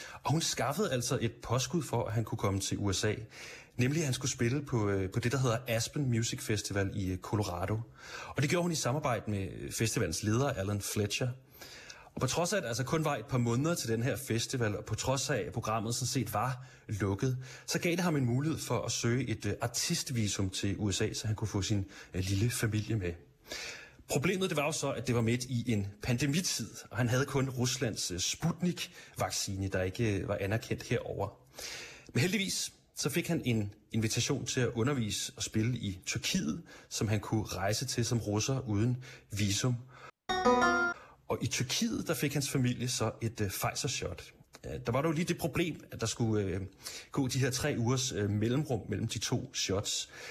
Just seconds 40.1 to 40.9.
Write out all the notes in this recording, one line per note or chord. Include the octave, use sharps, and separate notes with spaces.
F#4
B3
F4